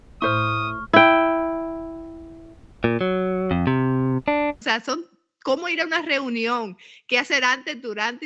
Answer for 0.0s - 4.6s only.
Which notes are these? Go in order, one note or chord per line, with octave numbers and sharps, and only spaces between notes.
A2 E4 C5 C#6 D#6 F6
E4 G5
A#2
F#3
F2
C3
D4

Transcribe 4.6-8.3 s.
sea, son cómo ir a una reunión, qué hacer antes, durante